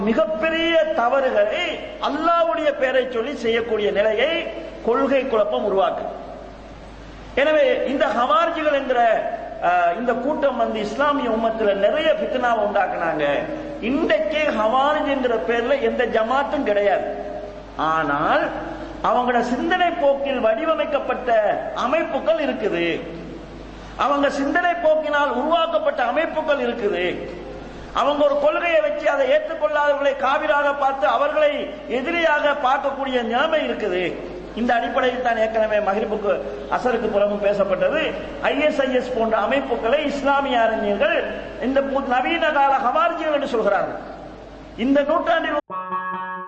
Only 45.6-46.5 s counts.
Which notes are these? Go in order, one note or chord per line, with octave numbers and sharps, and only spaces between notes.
F#3
F#3
F#3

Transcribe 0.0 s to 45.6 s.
மிகப்பெரிய தவறுகளை அல்லாவுடைய பெயரை சொல்லி செய்யக்கூடிய நிலையை கொள்கை குழப்பம் உருவாக்கு. எனவே இந்த ஹவார்ஜிகள் என்கிற இந்த கூட்டம் வந்து இஸ்லாமிய உம்மத்தில் நிறைய பித்தனாவை உண்டாக்குனாங்க. இன்றைக்கே ஹவாரிஜ் என்கிற பேர்ல எந்த ஜமாத்தும் கிடையாது. ஆனால் அவங்களோட சிந்தனை போக்கில் வடிவமைக்கப்பட்ட அமைப்புகள் இருக்குது. அவங்க சிந்தனை போக்கினால் உருவாக்கப்பட்ட அமைப்புகள் இருக்குது. அவங்க ஒரு கொள்கையை வச்சு அதை ஏற்றுக்கொள்ளாதவர்களை காவிராக பார்த்து அவர்களை எதிரியாக பார்க்கக்கூடிய நிலைமை இருக்குது. இந்த அடிப்படையில் தான் ஏற்கனவே மகிழ்வுக்கு அசருக்கு புறமும் பேசப்பட்டது. ஐஎஸ்ஐஎஸ் போன்ற அமைப்புகளை இஸ்லாமிய அறிஞர்கள் இந்த நவீன கால ஹவார்ஜிகள் என்று சொல்கிறார்கள். இந்த நூற்றாண்டில்